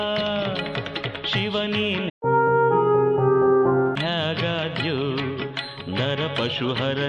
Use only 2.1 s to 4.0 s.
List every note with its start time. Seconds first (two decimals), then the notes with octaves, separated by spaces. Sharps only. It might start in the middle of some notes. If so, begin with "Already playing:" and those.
2.24 C3 A#4
2.47 C3
2.71 F3 G#4
2.94 C3
3.18 C3 G4
3.41 C3
3.65 C3 F4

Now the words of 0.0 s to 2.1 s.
ಶಿವ ನೀನ್